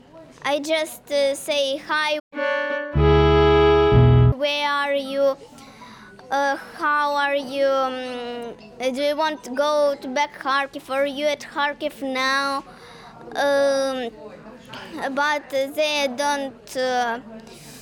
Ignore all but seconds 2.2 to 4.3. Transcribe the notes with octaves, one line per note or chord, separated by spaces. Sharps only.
D4 C#5
D2 E4 G#4
B1 E2 B2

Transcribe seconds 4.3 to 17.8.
Where are you? Uh, how are you? Um, do you want to go to back Kharkiv? Are you at Kharkiv now? Um, but they don't uh,